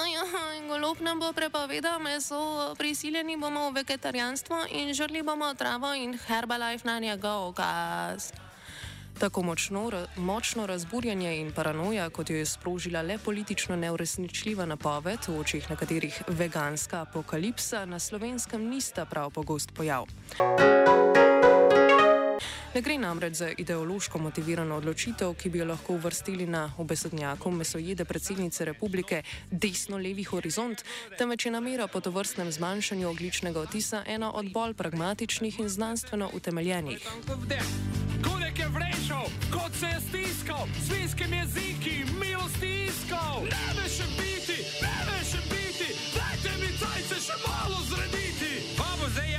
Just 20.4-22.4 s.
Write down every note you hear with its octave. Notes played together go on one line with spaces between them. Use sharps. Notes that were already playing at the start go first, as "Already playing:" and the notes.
Already playing: B2 C#5
G#3 C#4 F#4
F#3 B4
C#4 G#4 A#4
F#3 B4
C#4 G#4
C#5
G#3 D#5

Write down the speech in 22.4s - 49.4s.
Ne gre namreč za ideološko motivirano odločitev, ki bi jo lahko uvrstili na obesednjaku mesojede predsednice republike desno-levi horizont, temveč je namera po tovrstnem zmanjšanju ogličnega otisa ena od bolj pragmatičnih in znanstveno utemeljenih. Kolik je vrešal, kot se je stiskal, svinskim jeziki, milosti iskal. Ne me še biti, ne me še biti, dajte mi cajce še malo zrediti.